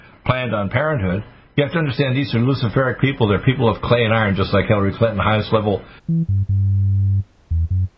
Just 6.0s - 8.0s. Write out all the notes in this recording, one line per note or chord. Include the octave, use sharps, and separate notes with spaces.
E3
G2
G2
E2
F#2